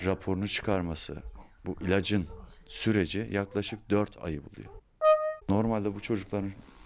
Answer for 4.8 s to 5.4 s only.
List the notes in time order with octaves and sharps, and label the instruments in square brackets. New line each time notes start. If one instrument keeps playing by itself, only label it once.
[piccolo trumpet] D#5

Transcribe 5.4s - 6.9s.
Normalde bu çocukların